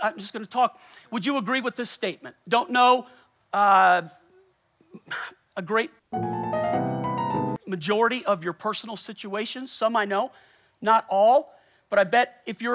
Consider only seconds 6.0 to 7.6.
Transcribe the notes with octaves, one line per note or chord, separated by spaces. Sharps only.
A#2 F3 A3 F#5
G#5
A5
A5
D#5
F5
C3 E3 G3 B3 F#5
B5
A#5
C3 D#3 G#3 B3 A5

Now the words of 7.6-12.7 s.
majority of your personal situations. Some I know, not all. But I bet if you're